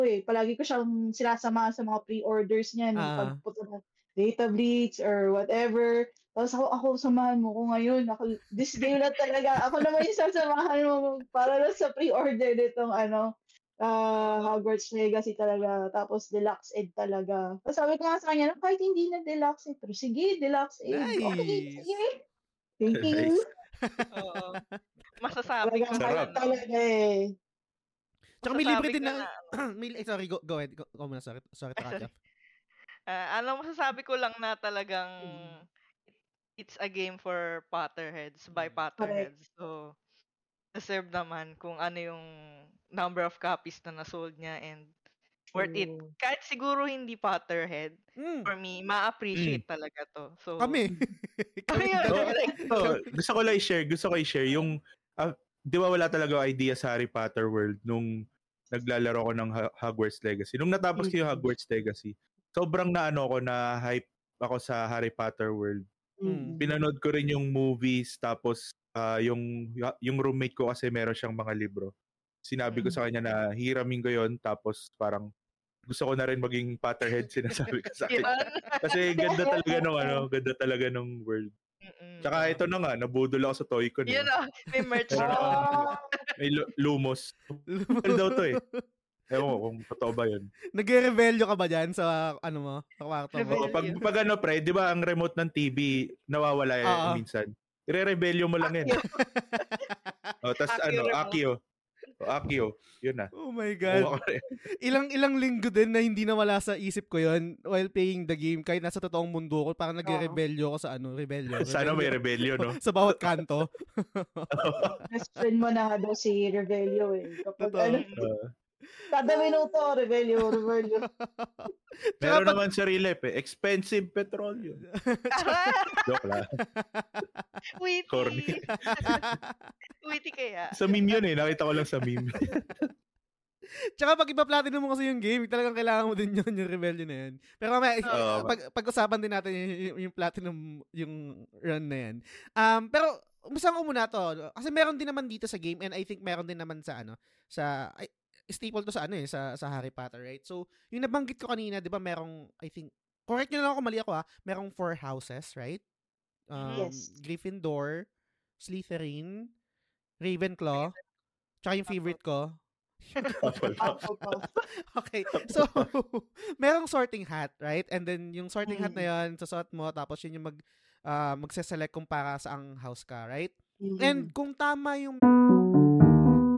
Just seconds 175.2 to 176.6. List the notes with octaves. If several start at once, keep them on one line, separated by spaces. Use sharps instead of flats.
B3
F#3
D3
D#2
B3